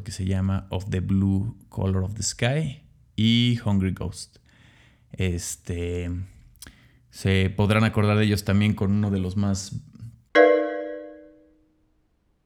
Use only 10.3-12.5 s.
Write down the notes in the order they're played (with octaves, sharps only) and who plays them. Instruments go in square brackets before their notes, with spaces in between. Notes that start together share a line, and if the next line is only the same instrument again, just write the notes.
[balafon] D#4 A#4 B4 D5 E5 F5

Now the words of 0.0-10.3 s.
que se llama Of the Blue Color of the Sky y Hungry Ghost. Este, se podrán acordar de ellos también con uno de los más